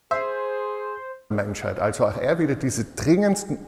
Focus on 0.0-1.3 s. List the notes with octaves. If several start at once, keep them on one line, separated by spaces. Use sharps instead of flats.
G#4 C5 E5